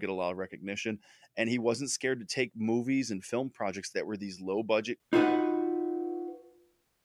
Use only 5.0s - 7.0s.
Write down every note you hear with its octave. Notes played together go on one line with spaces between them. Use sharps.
D#4 F4 F#4 B4 F#5